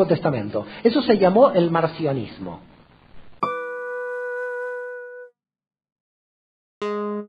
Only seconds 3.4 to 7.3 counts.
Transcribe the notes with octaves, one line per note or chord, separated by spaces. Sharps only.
B4 D6
G#3